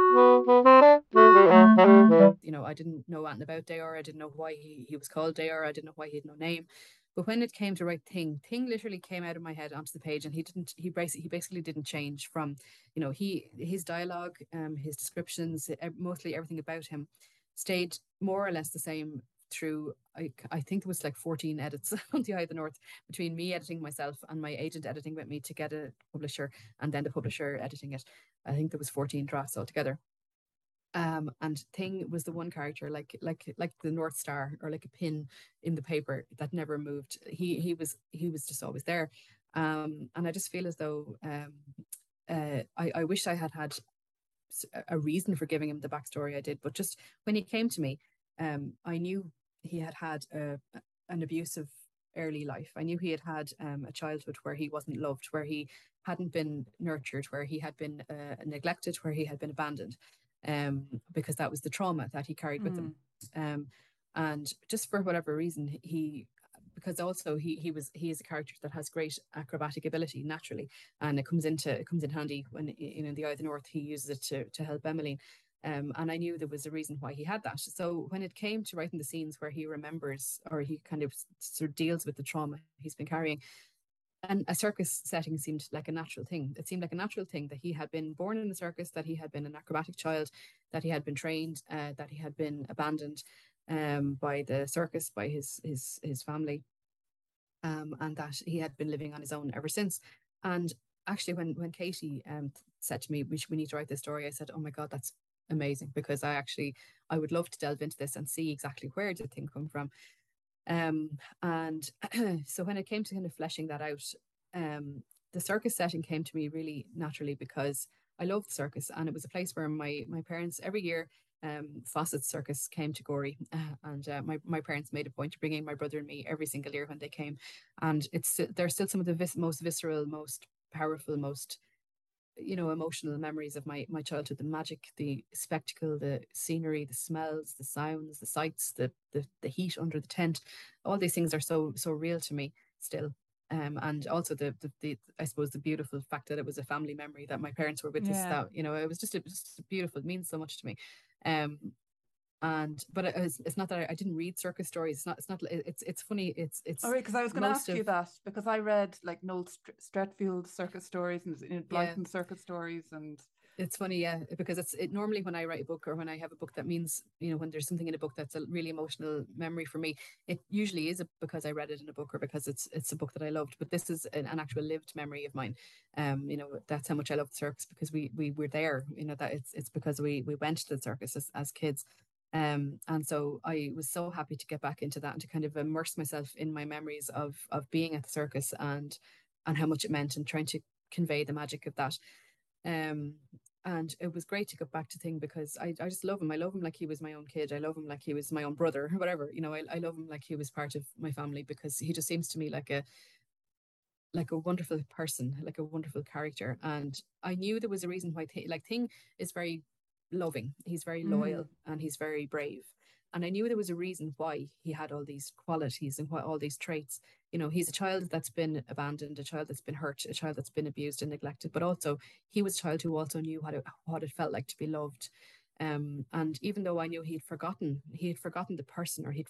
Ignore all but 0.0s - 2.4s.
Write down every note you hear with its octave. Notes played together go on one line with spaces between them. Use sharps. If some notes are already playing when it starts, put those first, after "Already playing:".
Already playing: F#4
B3
B3
C4
D4
A3 F#4
G3
E3
F#3 A3
F#3
G3 A3
E3
G3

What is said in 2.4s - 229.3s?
You know, I didn't know anything about Daor. I didn't know why he he was called Daor. I didn't know why he had no name. But when it came to write Thing, Thing literally came out of my head onto the page, and he didn't. He basically he basically didn't change from, you know, he his dialogue, um, his descriptions, mostly everything about him, stayed more or less the same through I, I think it was like 14 edits on the Eye of the North between me editing myself and my agent editing with me to get a publisher and then the publisher editing it. I think there was 14 drafts altogether. Um, and Thing was the one character like like like the North Star or like a pin in the paper that never moved. He he was he was just always there. Um, and I just feel as though um, uh, I, I wish I had had a reason for giving him the backstory I did, but just when he came to me, um, I knew he had had a, an abusive early life. I knew he had had um, a childhood where he wasn't loved, where he hadn't been nurtured, where he had been uh, neglected, where he had been abandoned, um, because that was the trauma that he carried with mm. him. Um, and just for whatever reason, he because also he he was he is a character that has great acrobatic ability naturally, and it comes into it comes in handy when you know in the Eye of the North he uses it to to help Emmeline. Um, and I knew there was a reason why he had that. So when it came to writing the scenes where he remembers or he kind of sort of deals with the trauma he's been carrying, and a circus setting seemed like a natural thing. It seemed like a natural thing that he had been born in a circus, that he had been an acrobatic child, that he had been trained, uh, that he had been abandoned um, by the circus, by his his his family, um, and that he had been living on his own ever since. And actually, when when Katie um, said to me, "We we need to write this story," I said, "Oh my God, that's amazing because I actually I would love to delve into this and see exactly where did the thing come from. Um, and so when it came to kind of fleshing that out, um, the circus setting came to me really naturally because I love the circus and it was a place where my my parents every year um, Fossett Circus came to Gorey, uh, and uh, my my parents made a point of bringing my brother and me every single year when they came, and it's they're still some of the vis- most visceral, most powerful, most you know emotional memories of my my childhood the magic the spectacle the scenery the smells the sounds the sights the the, the heat under the tent all these things are so so real to me still um, and also the, the, the I suppose the beautiful fact that it was a family memory that my parents were with yeah. us. That you know, it was just a, just beautiful. It means so much to me. Um, and but it was, it's not that I, I, didn't read circus stories. It's not. It's not. It's it's funny. It's it's. All right, because I was going to ask of, you that because I read like Noel Streatfeild circus stories and you know, Blyton yeah. circus stories and. It's funny, yeah, because it's it normally when I write a book or when I have a book that means you know when there's something in a book that's a really emotional memory for me. It usually is because I read it in a book or because it's it's a book that I loved. But this is an, an actual lived memory of mine. Um, you know that's how much I love the circus because we we were there. You know that it's it's because we we went to the circus as, as kids um, and so I was so happy to get back into that and to kind of immerse myself in my memories of of being at the circus and and how much it meant and trying to convey the magic of that. Um, and it was great to go back to Thing because I, I just love him. I love him like he was my own kid. I love him like he was my own brother, whatever. You know, I, I love him like he was part of my family because he just seems to me like a like a wonderful person, like a wonderful character. And I knew there was a reason why Th- like Thing is very loving. He's very loyal mm. and he's very brave. And I knew there was a reason why he had all these qualities and why all these traits. You know, he's a child that's been abandoned, a child that's been hurt, a child that's been abused and neglected, but also he was a child who also knew what it, what it felt like to be loved. Um, and even though I knew he'd forgotten, he had forgotten the person or he'd